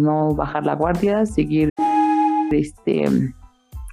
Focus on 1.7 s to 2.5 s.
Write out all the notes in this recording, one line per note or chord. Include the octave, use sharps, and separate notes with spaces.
D#4 G#5